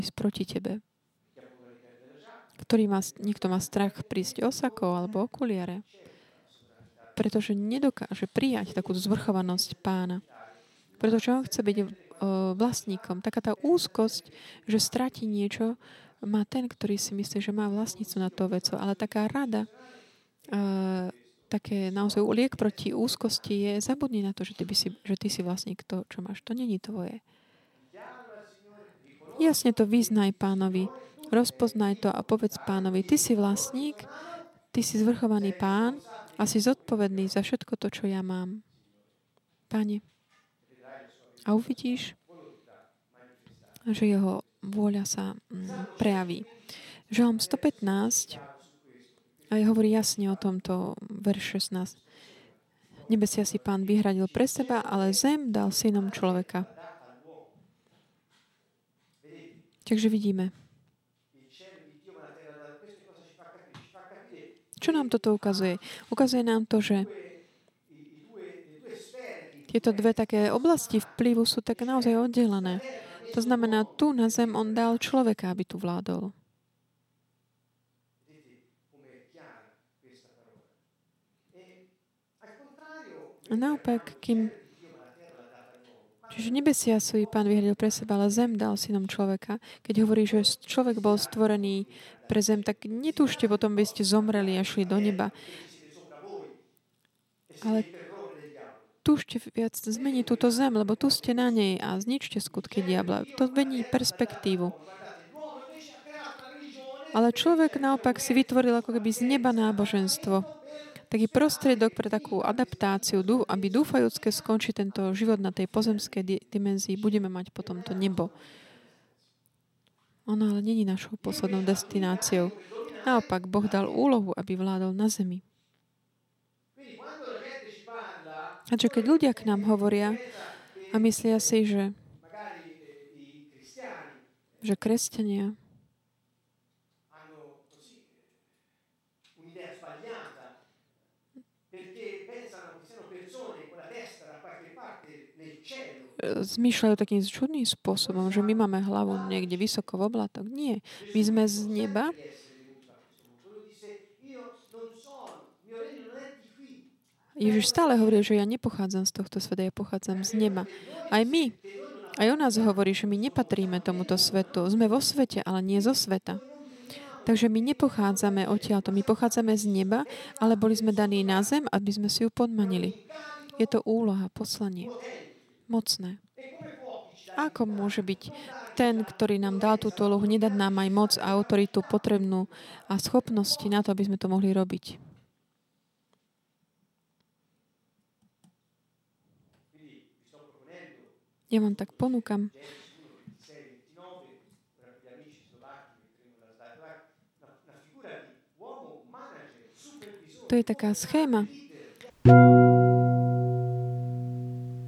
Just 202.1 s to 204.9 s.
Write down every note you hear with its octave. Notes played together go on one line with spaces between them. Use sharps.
B2 F#4 B4 F5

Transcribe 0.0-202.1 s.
ísť proti tebe. Ktorý má, niekto má strach prísť osako alebo okuliare. Pretože nedokáže prijať takú zvrchovanosť pána. Pretože on chce byť vlastníkom. Taká tá úzkosť, že stratí niečo, má ten, ktorý si myslí, že má vlastníctvo na to veco. Ale taká rada, také naozaj liek proti úzkosti je zabudni na to, že ty, by si, že ty si vlastník to, čo máš. To není tvoje. Jasne to vyznaj pánovi. Rozpoznaj to a povedz pánovi, ty si vlastník, ty si zvrchovaný pán a si zodpovedný za všetko to, čo ja mám. Pane. A uvidíš, že jeho vôľa sa mm, prejaví. Žalm 115 aj hovorí jasne o tomto verš 16. Nebesia si pán vyhradil pre seba, ale zem dal synom človeka. Takže vidíme. Čo nám toto ukazuje? Ukazuje nám to, že tieto dve také oblasti vplyvu sú tak naozaj oddelené. To znamená, tu na zem on dal človeka, aby tu vládol. A naopak, kým Čiže nebesia svoj pán vyhradil pre seba, ale zem dal synom človeka. Keď hovorí, že človek bol stvorený pre zem, tak netúžte potom, by ste zomreli a šli do neba. Ale túžte viac zmeniť túto zem, lebo tu ste na nej a zničte skutky diabla. To vení perspektívu. Ale človek naopak si vytvoril ako keby z neba náboženstvo taký prostriedok pre takú adaptáciu, aby dúfajúcké skončí tento život na tej pozemskej dimenzii, budeme mať potom to nebo. Ono ale není našou poslednou destináciou. Naopak, Boh dal úlohu, aby vládol na zemi. A čo keď ľudia k nám hovoria a myslia si, že, že kresťania zmýšľajú takým čudným spôsobom, že my máme hlavu niekde vysoko v oblatok. Nie. My sme z neba. Ježiš stále hovorí, že ja nepochádzam z tohto sveta, ja pochádzam z neba. Aj my. Aj o nás hovorí, že my nepatríme tomuto svetu. Sme vo svete, ale nie zo sveta. Takže my nepochádzame odtiaľto, my pochádzame z neba, ale boli sme daní na zem, aby sme si ju podmanili. Je to úloha, poslanie mocné. Ako môže byť ten, ktorý nám dal túto úlohu, nedať nám aj moc a autoritu potrebnú a schopnosti na to, aby sme to mohli robiť? Ja vám tak ponúkam. To je taká schéma